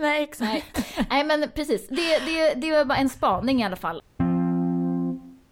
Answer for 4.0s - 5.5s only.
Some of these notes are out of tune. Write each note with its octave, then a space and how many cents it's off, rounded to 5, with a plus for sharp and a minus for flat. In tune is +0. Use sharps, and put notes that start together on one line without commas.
F3 -10 C4 +5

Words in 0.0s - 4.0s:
Nej, exakt. Nej, Nej men precis. Det, det, det var bara en spaning i alla fall.